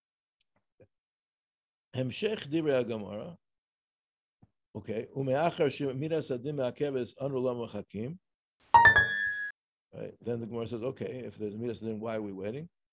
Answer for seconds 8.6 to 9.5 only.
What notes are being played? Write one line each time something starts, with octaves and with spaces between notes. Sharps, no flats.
A#5
A6
G#6